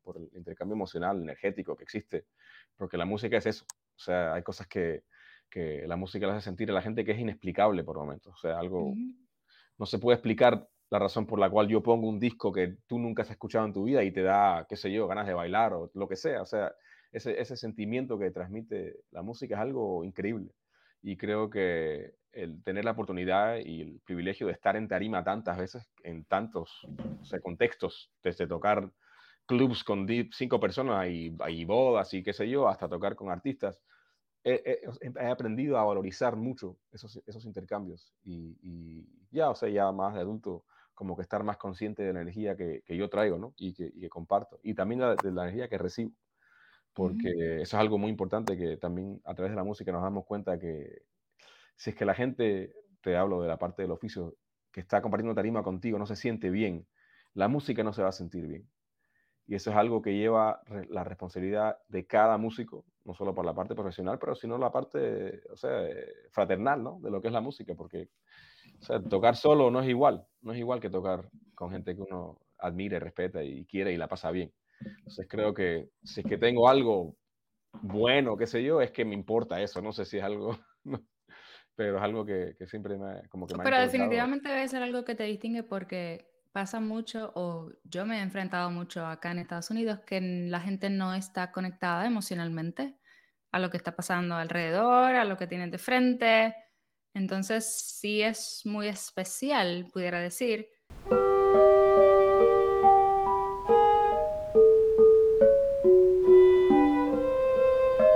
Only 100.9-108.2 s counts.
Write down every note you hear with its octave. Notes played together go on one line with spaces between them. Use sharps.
G4 B4
D#5
D5
A#4
G5
B5
G#4 A#4
D#5
A4
A4
C#5
F#4
F#4 B4
D4
B4 C5
B4
D#5